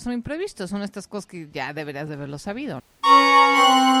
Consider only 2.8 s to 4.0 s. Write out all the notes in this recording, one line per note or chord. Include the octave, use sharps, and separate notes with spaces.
C#4 B4 A#5 C#6
C4 C6 F#6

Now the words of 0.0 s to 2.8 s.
son imprevistos, son estas cosas que ya deberías de haberlo sabido,